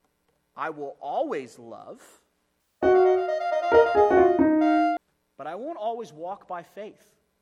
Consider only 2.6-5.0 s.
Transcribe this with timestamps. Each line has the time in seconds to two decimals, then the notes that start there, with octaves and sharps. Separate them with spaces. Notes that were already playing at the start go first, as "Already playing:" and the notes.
2.82 F#4 D#5
2.95 F5
3.05 D#5
3.17 F5
3.28 D#5
3.40 F5
3.52 D#5
3.62 F5
3.72 A#4 D#5
3.86 F5
3.95 G#4 D#5
4.11 F#4
4.17 F4
4.39 D#4
4.61 F5